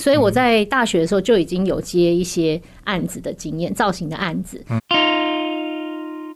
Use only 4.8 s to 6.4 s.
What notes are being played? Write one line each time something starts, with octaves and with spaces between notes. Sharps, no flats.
D#4 F4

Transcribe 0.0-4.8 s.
所以我在大学的时候就已经有接一些案子的经验，造型的案子。